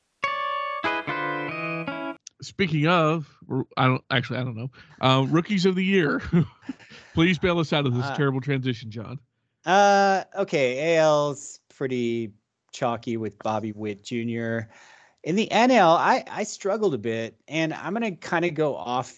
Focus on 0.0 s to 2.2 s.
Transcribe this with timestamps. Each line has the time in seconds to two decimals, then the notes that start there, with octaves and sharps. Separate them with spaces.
0.24 C#5 D5
0.84 E4 G#4 B4 D#5
1.07 D3 F4 B4 C5
1.48 E3 D#5
1.88 C#4 E4